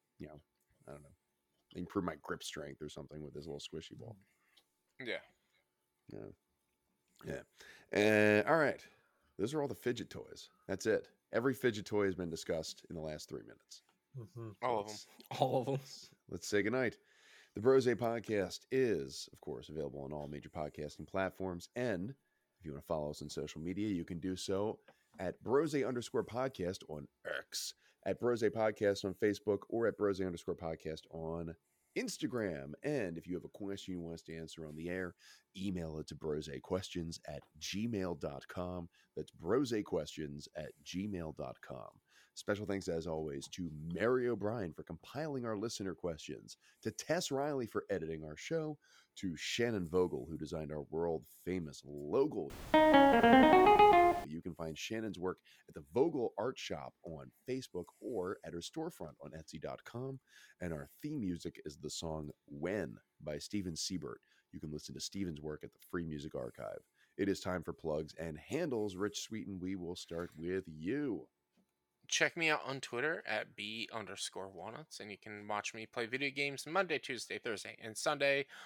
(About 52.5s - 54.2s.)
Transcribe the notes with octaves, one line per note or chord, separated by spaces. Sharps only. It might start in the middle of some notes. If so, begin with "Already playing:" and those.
D#4
C#4
A#3
A#3
C4
D#4
F#4
G#4
G#4
F4